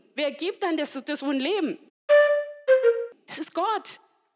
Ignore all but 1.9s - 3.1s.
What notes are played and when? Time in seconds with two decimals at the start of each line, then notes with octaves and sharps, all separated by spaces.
2.09 D5
2.68 C5
2.83 A#4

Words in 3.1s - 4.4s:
Das ist Gott.